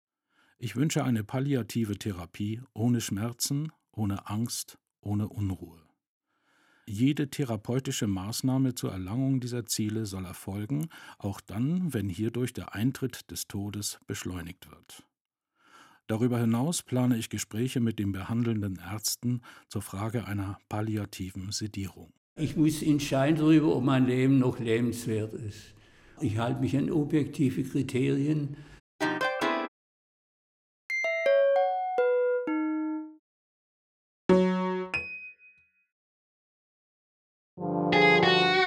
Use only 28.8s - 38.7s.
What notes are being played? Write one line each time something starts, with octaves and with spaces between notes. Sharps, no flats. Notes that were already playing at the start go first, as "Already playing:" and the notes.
B2 F3 D#4 G4
C5 D5 G5
A3 B3 C4 D4 E4 G#4
C7
E5
C#5
F#5
B4
D#4
F#3
D#7
G2 D3 F3
G#4
F#4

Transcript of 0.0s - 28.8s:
Ich wünsche eine palliative Therapie ohne Schmerzen, ohne Angst, ohne Unruhe. Jede therapeutische Maßnahme zur Erlangung dieser Ziele soll erfolgen, auch dann, wenn hierdurch der Eintritt des Todes beschleunigt wird. Darüber hinaus plane ich Gespräche mit den behandelnden Ärzten zur Frage einer palliativen Sedierung. Ich muss entscheiden darüber, ob mein Leben noch lebenswert ist. Ich halte mich an objektive Kriterien,